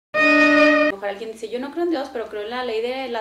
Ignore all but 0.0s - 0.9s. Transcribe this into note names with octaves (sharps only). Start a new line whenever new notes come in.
D4 D#5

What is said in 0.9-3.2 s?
mejor alguien dice, yo no creo en Dios, pero creo en la ley de la